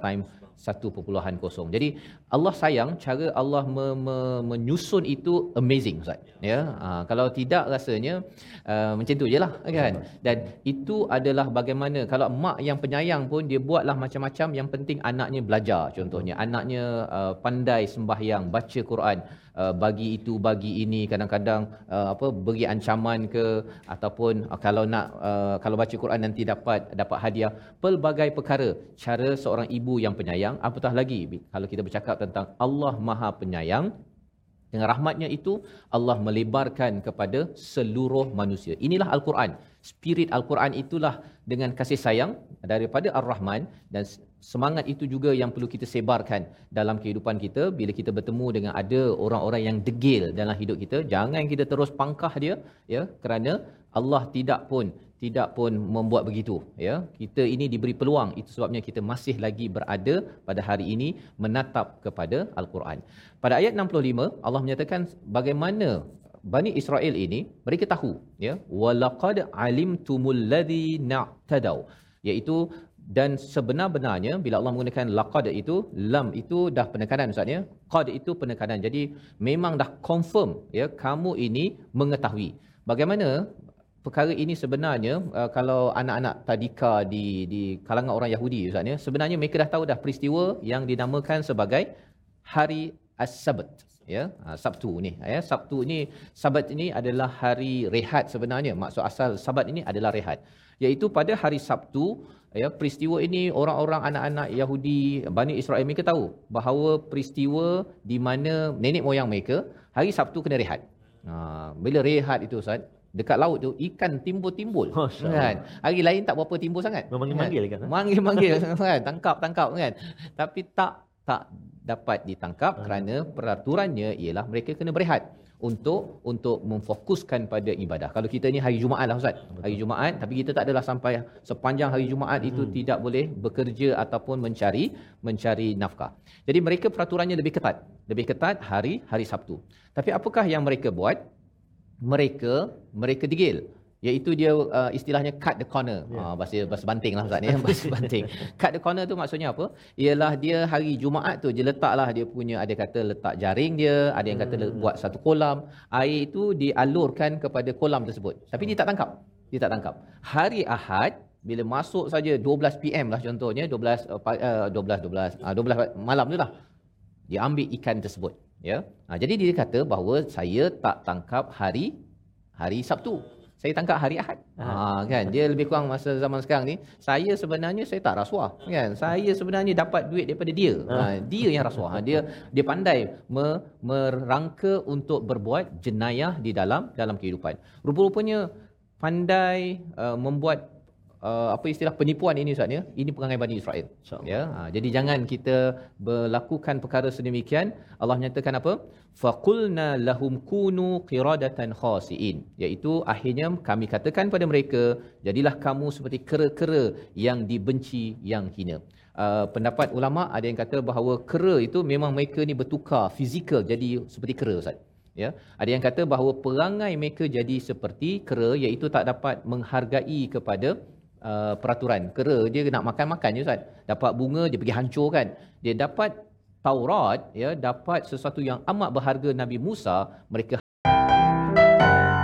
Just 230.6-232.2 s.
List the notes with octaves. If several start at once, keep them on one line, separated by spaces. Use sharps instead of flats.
C2 G5
G5
E3
G3
E5
F#1 F#5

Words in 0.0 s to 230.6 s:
Time 1.0 jadi Allah sayang cara Allah me- me- menyusun itu amazing ustaz ya. Ha, kalau tidak rasanya uh, macam tu jelah kan. Dan itu adalah bagaimana kalau mak yang penyayang pun dia buatlah macam-macam. Yang penting anaknya belajar contohnya. Anaknya uh, pandai sembahyang baca Quran. Uh, bagi itu bagi ini. Kadang-kadang uh, apa beri ancaman ke ataupun uh, kalau nak uh, kalau baca Quran nanti dapat dapat hadiah. Pelbagai perkara. Cara seorang ibu yang penyayang apatah lagi kalau kita bercakap tentang Allah Maha Penyayang dengan rahmatnya itu Allah melebarkan kepada seluruh manusia. Inilah Al-Quran. Spirit Al-Quran itulah dengan kasih sayang daripada Ar-Rahman dan semangat itu juga yang perlu kita sebarkan dalam kehidupan kita. Bila kita bertemu dengan ada orang-orang yang degil dalam hidup kita jangan kita terus pangkah dia ya kerana Allah tidak pun tidak pun membuat begitu ya. Kita ini diberi peluang. Itu sebabnya kita masih lagi berada pada hari ini menatap kepada al-Quran. Pada ayat 65 Allah menyatakan bagaimana Bani Israel ini mereka tahu ya walaqad alimtumul ladzi na'tadau iaitu dan sebenar-benarnya bila Allah menggunakan laqad itu lam itu dah penekanan ustaz ya. Qad itu penekanan. Jadi memang dah confirm ya kamu ini mengetahui. Bagaimana perkara ini sebenarnya uh, kalau anak-anak tadika di di kalangan orang Yahudi ustaz ya sebenarnya mereka dah tahu dah peristiwa yang dinamakan sebagai hari as-sabt ya? Ha, Sabtu ni ya? Sabtu ni Sabat ini adalah hari rehat sebenarnya. Maksud asal Sabat ini adalah rehat. Iaitu pada hari Sabtu ya peristiwa ini orang-orang anak-anak Yahudi Bani Israel mereka tahu bahawa peristiwa di mana nenek moyang mereka hari Sabtu kena rehat. Ha, bila rehat itu Ustaz dekat laut tu ikan timbul-timbul. Kan? Hari lain tak berapa timbul sangat. Memanggil-manggil kan, ha? manggil-manggil kan? Tangkap tangkap kan? Tapi tak tak dapat ditangkap Hmm. kerana peraturannya ialah mereka kena berehat untuk untuk memfokuskan pada ibadah. Kalau kita ni hari Jumaat lah Ustaz. Hari Jumaat tapi kita tak adalah sampai sepanjang hari Jumaat itu Hmm. tidak boleh bekerja ataupun mencari mencari nafkah. Jadi mereka peraturannya lebih ketat. Lebih ketat hari hari Sabtu. Tapi apakah yang mereka buat? Mereka mereka degil iaitu dia uh, istilahnya cut the corner. Yeah. Uh, bahasa bahasa banting lah Ustaz ni, bahasa banting. cut the corner tu maksudnya apa? Ialah dia hari Jumaat tu je letaklah dia punya ada kata letak jaring dia, ada yang kata hmm. buat satu kolam. Air itu dialurkan kepada kolam tersebut. Tapi dia tak tangkap. Dia tak tangkap. Hari Ahad bila masuk saja 12 PM lah contohnya 12 uh, pa- uh, 12 12 uh, 12 malam tu lah dia ambil ikan tersebut ya ha, jadi dia kata bahawa saya tak tangkap hari hari Sabtu saya tangkap hari Ahad. Ha, kan? Dia lebih kurang masa zaman sekarang ni saya sebenarnya saya tak rasuah kan? Saya sebenarnya dapat duit daripada dia. Ha, dia yang rasuah. Ha, dia dia pandai me, merangka untuk berbuat jenayah di dalam dalam kehidupan. Rupa-rupanya pandai uh, membuat uh, apa istilah penipuan ini Ustaz ya? Ini perangai Bani Israel. InsyaAllah. ya ha, jadi jangan kita berlakukan perkara sedemikian. Allah menyatakan apa? Faqulna lahum kunu qiradatan khasiin. Iaitu akhirnya kami katakan pada mereka jadilah kamu seperti kera-kera yang dibenci yang hina. Uh, pendapat ulama ada yang kata bahawa kera itu memang mereka ni bertukar fizikal jadi seperti kera Ustaz. Ya ada yang kata bahawa perangai mereka jadi seperti kera iaitu tak dapat menghargai kepada uh, peraturan. Kera dia nak makan-makan je Ustaz. Dapat bunga dia pergi hancur kan? Dia dapat Taurat ya dapat sesuatu yang amat berharga Nabi Musa mereka